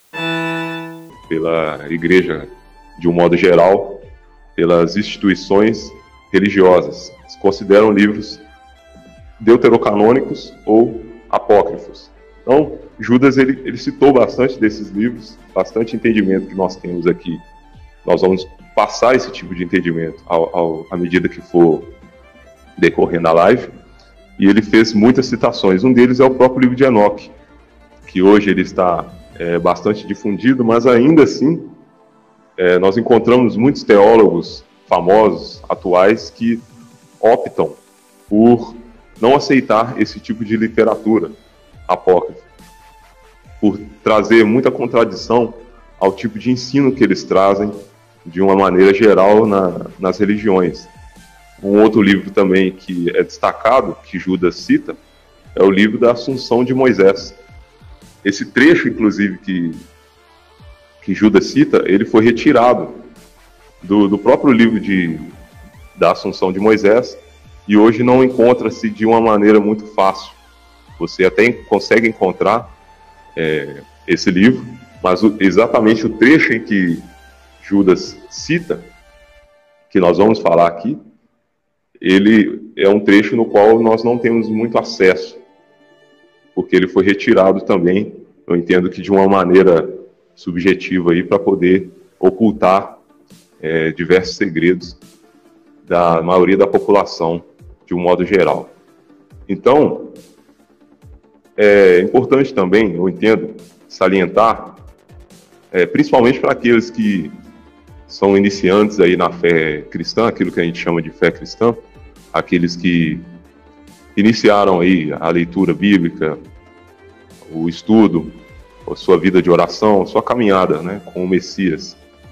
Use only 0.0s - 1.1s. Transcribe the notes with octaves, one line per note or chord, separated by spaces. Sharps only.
E3 A5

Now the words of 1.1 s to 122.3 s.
pela igreja de um modo geral, pelas instituições religiosas. Se consideram livros deuterocanônicos ou apócrifos. Então, Judas ele, ele citou bastante desses livros, bastante entendimento que nós temos aqui. Nós vamos passar esse tipo de entendimento ao, ao, à medida que for decorrendo a live. E ele fez muitas citações. Um deles é o próprio livro de Enoch, que hoje ele está é, bastante difundido, mas ainda assim é, nós encontramos muitos teólogos famosos, atuais, que optam por não aceitar esse tipo de literatura apócrifa, por trazer muita contradição ao tipo de ensino que eles trazem de uma maneira geral na, nas religiões. Um outro livro também que é destacado, que Judas cita, é o livro da Assunção de Moisés, esse trecho, inclusive, que, que Judas cita, ele foi retirado do, do próprio livro de, da Assunção de Moisés e hoje não encontra-se de uma maneira muito fácil. Você até consegue encontrar é, esse livro, mas o, exatamente o trecho em que Judas cita, que nós vamos falar aqui, ele é um trecho no qual nós não temos muito acesso, porque ele foi retirado também, eu entendo que de uma maneira subjetiva aí para poder ocultar é, diversos segredos da maioria da população de um modo geral. Então, é importante também, eu entendo, salientar, é, principalmente para aqueles que são iniciantes aí na fé cristã, aquilo que a gente chama de fé cristã, aqueles que iniciaram aí a leitura bíblica, o estudo, a sua vida de oração, a sua caminhada né, com o Messias,